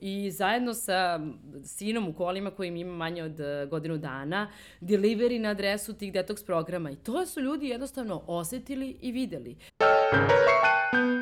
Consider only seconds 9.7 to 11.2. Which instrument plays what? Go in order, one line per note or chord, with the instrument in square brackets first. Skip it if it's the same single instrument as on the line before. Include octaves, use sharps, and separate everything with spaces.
[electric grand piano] A4 C#5 D#5 G5 E6 F6
G#1 C#3 A#4 G6
A#4 B4 C#5 A#5
E5 C#6 C7 C#7
G5 A5 F#6 D#7
B3 G6